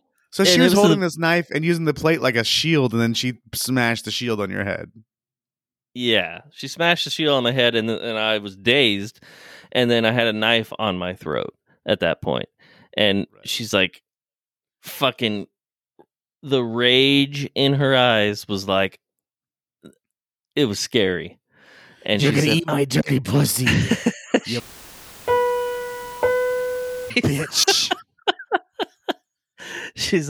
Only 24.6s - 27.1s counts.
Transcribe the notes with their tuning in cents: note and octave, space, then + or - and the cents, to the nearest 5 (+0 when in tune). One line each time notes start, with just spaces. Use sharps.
B4 -20
B4 +20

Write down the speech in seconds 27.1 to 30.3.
bitch. She's